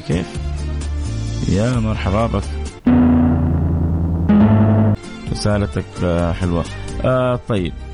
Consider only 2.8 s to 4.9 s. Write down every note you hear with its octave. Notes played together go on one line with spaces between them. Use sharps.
F#1 E2 C#3 B3
G#3
G#1 G#2 A3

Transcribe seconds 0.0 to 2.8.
كيف؟ يا مرحبا بك.